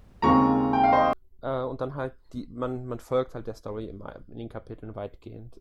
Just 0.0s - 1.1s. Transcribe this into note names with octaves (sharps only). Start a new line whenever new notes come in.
D#2 C#3 G#3 C4 F4 A#5 C#6
G5
F5
C5 D#5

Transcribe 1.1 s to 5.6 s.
Äh, und dann halt die, man, man folgt halt der Story immer in den Kapiteln weitgehend.